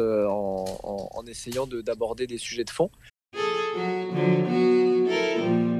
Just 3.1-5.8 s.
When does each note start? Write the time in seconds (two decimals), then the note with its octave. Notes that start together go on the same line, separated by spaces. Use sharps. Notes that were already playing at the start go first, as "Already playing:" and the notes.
3.34 G#4 A4
3.74 F#3 F#4
4.13 D3 F3 F#3
4.46 F#3 B3 F#4
5.06 E4 A4 A#4
5.38 A#2 F3 G3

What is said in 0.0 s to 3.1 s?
euh, en, en, en, essayant d'aborder des sujets de fond,